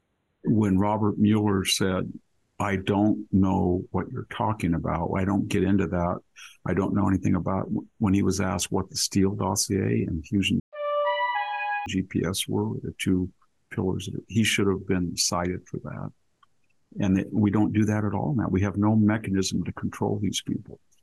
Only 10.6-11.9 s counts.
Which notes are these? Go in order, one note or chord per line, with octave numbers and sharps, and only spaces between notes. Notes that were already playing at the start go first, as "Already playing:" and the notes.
D5
B5
G#5